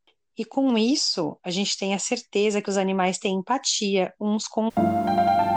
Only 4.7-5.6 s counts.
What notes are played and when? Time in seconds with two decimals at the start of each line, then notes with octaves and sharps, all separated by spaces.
4.77 G2 F3 A3 E4 F5
5.07 G5
5.18 F5
5.27 G5
5.39 A5